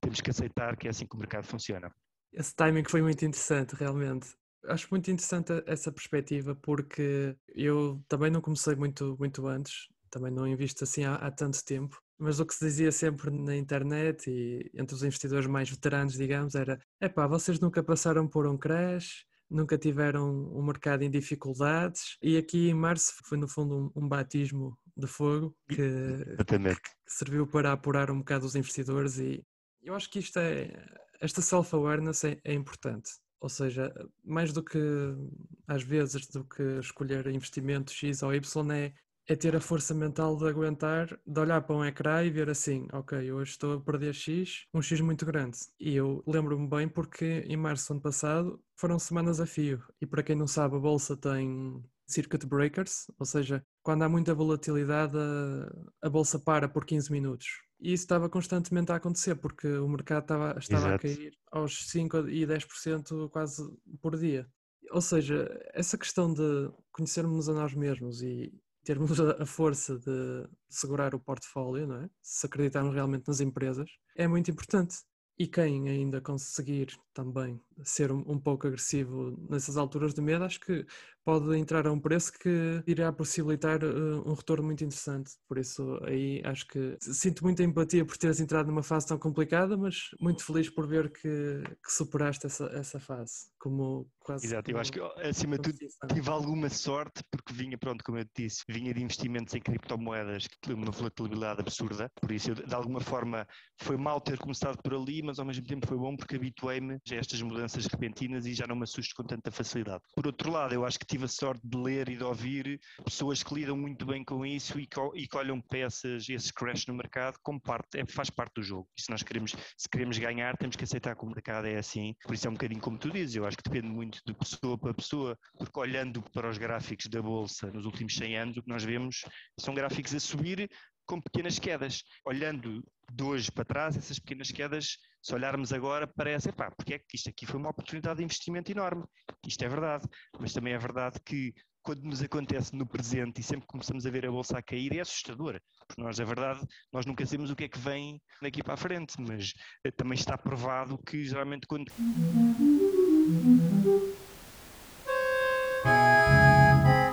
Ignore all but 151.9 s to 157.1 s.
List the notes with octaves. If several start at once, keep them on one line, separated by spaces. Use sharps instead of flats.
A#3
E3
A#3
D4
G4
F#4
D#4
E3
B3
E3
G3
G4
C5 C#5
B2 E4 G#4 G#5
F1 C#2
C4 G#4 B5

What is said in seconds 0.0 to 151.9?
temos que aceitar que é assim que o mercado funciona. Esse timing foi muito interessante, realmente. Acho muito interessante essa perspectiva porque eu também não comecei muito, muito antes, também não invisto assim há, há, tanto tempo, mas o que se dizia sempre na internet e entre os investidores mais veteranos, digamos, era: epá, vocês nunca passaram por um crash, nunca tiveram um mercado em dificuldades, e aqui em março foi no fundo um, um batismo de fogo que, que, serviu para apurar um bocado os investidores e eu acho que isto é, esta self-awareness é, é importante. Ou seja, mais do que às vezes do que escolher investimento X ou Y é é ter a força mental de aguentar, de olhar para um ecrã e ver assim, ok, hoje estou a perder X, um X muito grande. E eu lembro-me bem porque em março do ano passado foram semanas a fio. E para quem não sabe, a bolsa tem circuit breakers, ou seja, quando há muita volatilidade, a, a bolsa para por 15 minutos. E isso estava constantemente a acontecer, porque o mercado estava, estava a cair aos 5 e 10% quase por dia. Ou seja, essa questão de conhecermos a nós mesmos e, termos a força de segurar o portfólio, não é? se acreditarmos realmente nas empresas, é muito importante. E quem ainda conseguir também ser um, um, pouco agressivo nessas alturas de medo, acho que pode entrar a um preço que irá possibilitar uh, um retorno muito interessante. Por isso, aí acho que sinto muita empatia por teres entrado numa fase tão complicada, mas muito feliz por ver que, que superaste essa, essa fase. Como quase. Exato, eu acho que acima de tudo tive alguma sorte, porque vinha, pronto, como eu te disse, vinha de investimentos em criptomoedas que uma volatilidade absurda. Por isso, eu, de alguma forma, foi mal ter começado por ali, mas ao mesmo tempo foi bom porque habituei-me a estas mudanças repentinas e já não me assusto com tanta facilidade. Por outro lado, eu acho que tive a sorte de ler e de ouvir pessoas que lidam muito bem com isso e que, e que olham peças, esse crash no mercado como parte, é, faz parte do jogo. E se nós queremos, se queremos ganhar, temos que aceitar que o mercado é assim. Por isso é um bocadinho como tu dizes, eu acho que depende muito de pessoa para pessoa, porque olhando para os gráficos da Bolsa nos últimos 100 anos, o que nós vemos são gráficos a subir com pequenas quedas. Olhando de hoje para trás, essas pequenas quedas, se olharmos agora, parece, pá, porque é que isto aqui foi uma oportunidade de investimento enorme. Isto é verdade, mas também é verdade que quando nos acontece no presente e sempre começamos a ver a bolsa a cair, é assustador. Porque nós, é verdade, nós nunca sabemos o que é que vem daqui para a frente, mas eh, também está provado que geralmente quando